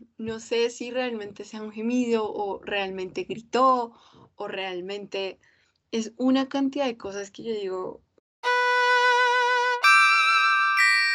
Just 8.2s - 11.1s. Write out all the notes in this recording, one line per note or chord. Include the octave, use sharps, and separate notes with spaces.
B4
D6 E6 G6 D7
A#6 B6 D7